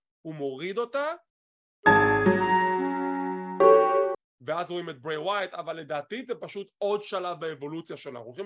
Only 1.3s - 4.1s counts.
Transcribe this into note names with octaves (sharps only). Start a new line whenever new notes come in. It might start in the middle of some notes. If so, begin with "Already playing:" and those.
G#1 G#4 A5 G#6
F#3
A#5
C#4
F#4 G4 A4 C#5